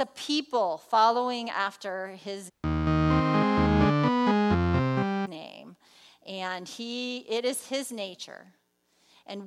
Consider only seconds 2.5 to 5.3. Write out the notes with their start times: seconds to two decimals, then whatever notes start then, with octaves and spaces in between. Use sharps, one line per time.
2.64 D#2
2.87 D#3
3.10 C4
3.34 G#3
3.57 D#2
3.81 D3
4.04 B3
4.27 G#3
4.50 F2
4.74 C3
4.97 G3